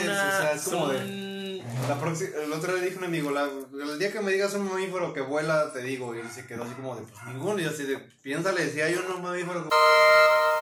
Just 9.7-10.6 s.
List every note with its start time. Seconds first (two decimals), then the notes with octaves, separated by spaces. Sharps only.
9.71 A#4 D#5 C6 E6